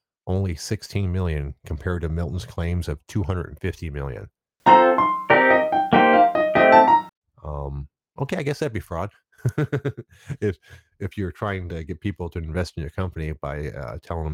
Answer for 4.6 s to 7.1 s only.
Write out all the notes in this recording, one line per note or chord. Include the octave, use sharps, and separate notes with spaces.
C4 F4 A4 C5 A#5
C6
C4 D#4 G4 A#4 D5
D#5
G5
A#3 D#4 G4 C5 G5
F5
D#5
A3 C4 G4 D#5
A5
A#5